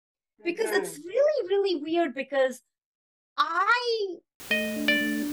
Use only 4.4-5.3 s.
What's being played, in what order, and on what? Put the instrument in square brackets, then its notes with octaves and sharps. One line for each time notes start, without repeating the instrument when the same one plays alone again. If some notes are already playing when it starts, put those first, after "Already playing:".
[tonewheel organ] A3 [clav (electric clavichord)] D#5
[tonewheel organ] D4
[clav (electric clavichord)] D5
[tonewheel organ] A3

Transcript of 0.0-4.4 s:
because Okay. it's really really weird because I